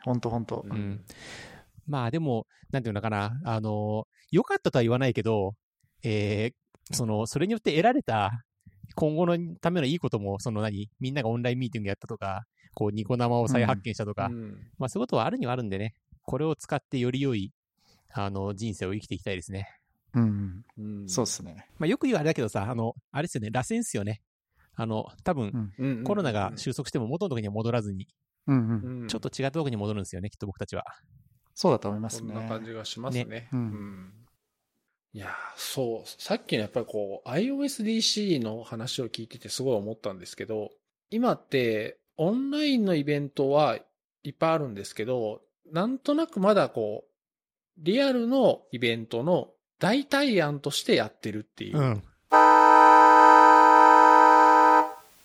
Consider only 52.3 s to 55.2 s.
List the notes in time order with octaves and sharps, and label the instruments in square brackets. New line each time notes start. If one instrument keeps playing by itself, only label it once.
[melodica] D#4 A4 B4 G5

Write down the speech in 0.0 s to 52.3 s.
ほんとほんと。うん。まあでも、なんていうのかな。あの、良かったとは言わないけど、えー、その、それによって得られた、今後のためのいいことも、その何みんながオンラインミーティングやったとか、こう、ニコ生を再発見したとか、うんまあそういうことはあるにはあるんでね。これを使ってより良い、あの、人生を生きていきたいですね。うん。うんそうですね。まあよく言うあれだけどさ、あの、あれですよね、螺旋っすよね。あの、多分、うん。うんコロナが収束しても元のところには戻らずに、うんうん。うんちょっと違ったところに戻るんですよね、きっと僕たちは。そうだと思いますそんな感ね。じがしますね。うんうんいやー、そう。さっきのやっぱりこう、iOSDC の話を聞いててすごい思ったんですけど、今って、オンラインのイベントはいっぱいあるんですけど、なんとなくまだこう、リアルのイベントの代替案としてやってるっていううん。